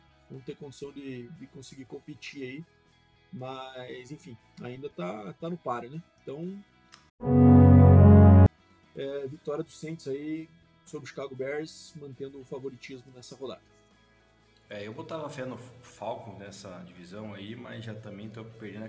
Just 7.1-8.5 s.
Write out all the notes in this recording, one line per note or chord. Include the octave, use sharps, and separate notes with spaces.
F#2 C#3 B3
G#3